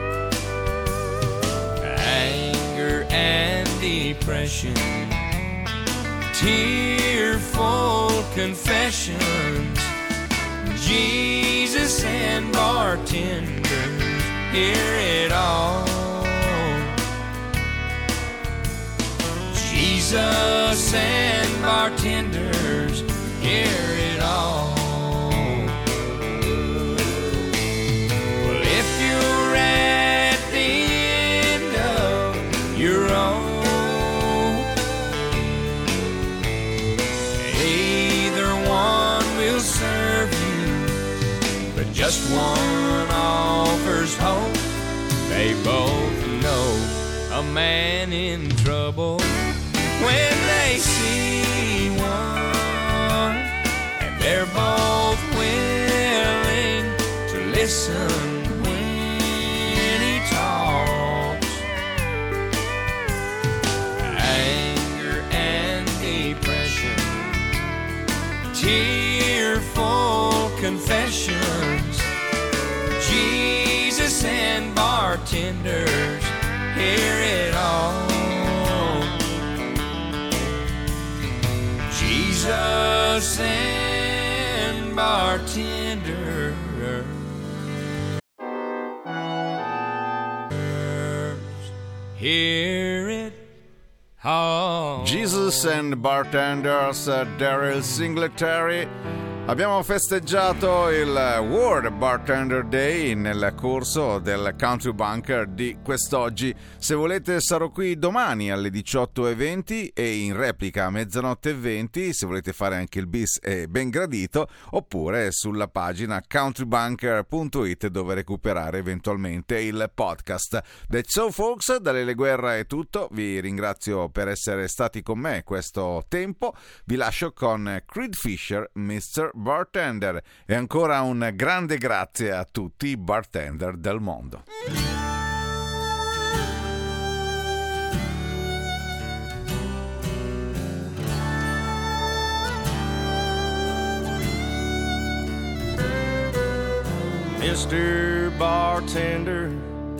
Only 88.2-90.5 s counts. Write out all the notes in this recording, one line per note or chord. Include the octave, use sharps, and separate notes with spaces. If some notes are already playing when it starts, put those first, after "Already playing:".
B3 D#4 F#4 G4 A4 C5
E3 C#4 F#5
A#2 B3 G#4 G5 A5